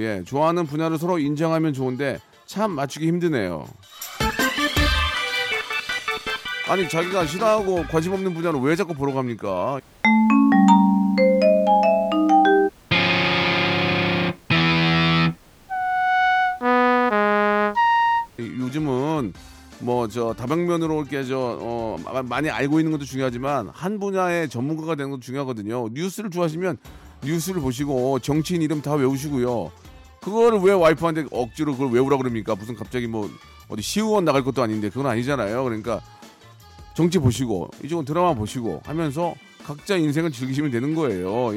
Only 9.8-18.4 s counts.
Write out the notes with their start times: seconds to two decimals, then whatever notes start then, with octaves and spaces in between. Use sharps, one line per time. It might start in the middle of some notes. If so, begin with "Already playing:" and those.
10.05 A3
10.30 C#4
10.52 G3
10.68 A#5
11.18 C5
11.42 D#5
11.67 G#5
11.83 E5
12.12 D#4
12.29 G5
12.45 G4
12.92 F3 C#4
14.51 E2 E3
15.72 F#5
16.63 B3
17.11 G#3
17.77 A#5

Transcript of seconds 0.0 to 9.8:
예, 좋아하는 분야를 서로 인정하면 좋은데 참 맞추기 힘드네요. 아니 자기가 싫어하고 관심 없는 분야를 왜 자꾸 보러 갑니까?